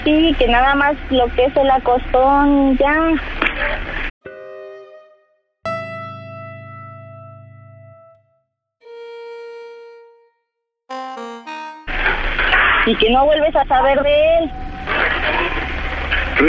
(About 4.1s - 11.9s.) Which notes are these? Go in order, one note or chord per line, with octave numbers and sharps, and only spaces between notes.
G4 C5 D#5 F#6
G#2 C3 F#3 E5
A#4
C4
A#3
D#4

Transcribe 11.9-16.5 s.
Y que no vuelves a saber de él. Pero